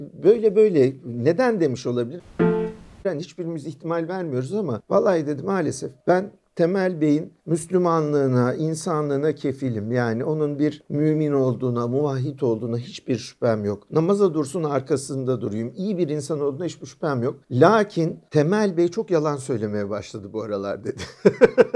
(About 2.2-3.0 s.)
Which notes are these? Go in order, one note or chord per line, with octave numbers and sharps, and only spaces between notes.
F3 A3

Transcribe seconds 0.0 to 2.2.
böyle böyle neden demiş olabilir?